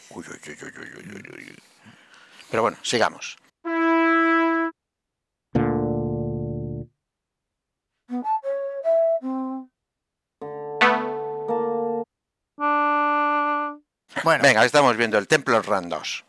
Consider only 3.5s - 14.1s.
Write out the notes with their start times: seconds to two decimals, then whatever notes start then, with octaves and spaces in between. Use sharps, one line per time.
3.67 E4
5.55 D2 A#2 D3
8.09 B3
8.23 A5
8.43 C#5
8.82 E5
9.21 C4
10.41 D3
10.81 A3 B3 A5
11.48 A#3 A5
12.60 D4